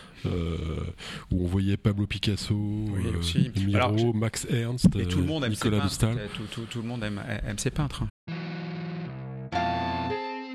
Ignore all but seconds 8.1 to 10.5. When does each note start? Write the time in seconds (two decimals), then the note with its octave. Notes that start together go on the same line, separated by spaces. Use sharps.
8.28 E3 F#3
9.05 C2
9.52 F2 B2 E4 F5 A5
10.10 C4 G#4